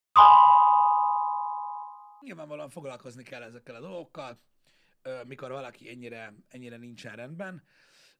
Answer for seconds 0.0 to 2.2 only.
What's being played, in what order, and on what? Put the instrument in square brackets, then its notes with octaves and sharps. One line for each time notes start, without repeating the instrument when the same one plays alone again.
[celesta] G#5 B5 C6 D#6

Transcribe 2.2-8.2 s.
Nyilvánvalóan foglalkozni kell ezekkel a dolgokkal, mikor valaki ennyire, ennyire nincsen rendben.